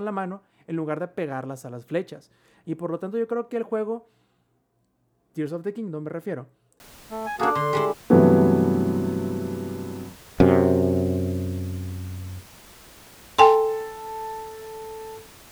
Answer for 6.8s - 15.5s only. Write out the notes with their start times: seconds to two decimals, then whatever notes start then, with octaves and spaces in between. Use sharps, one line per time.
7.10 A3
7.26 G#5
7.39 A#3 D4 F#4 G#4 A4
7.55 D3 C6
7.73 G3 G#3 E4
8.10 G2 C3 E3 F#3 A3 B3
10.40 F#2 C3
13.38 A4 G5 G#5 C6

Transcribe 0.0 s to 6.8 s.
la mano en lugar de pegarlas a las flechas. Y por lo tanto yo creo que el juego, Tears of the Kingdom me refiero,